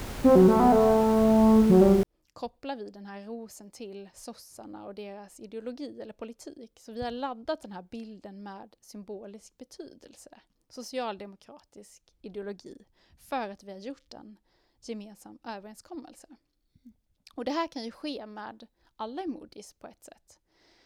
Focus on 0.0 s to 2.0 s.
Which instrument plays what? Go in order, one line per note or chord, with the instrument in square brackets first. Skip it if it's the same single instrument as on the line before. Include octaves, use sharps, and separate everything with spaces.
[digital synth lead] C4
F#3
A3
B3
A3
F#3
G3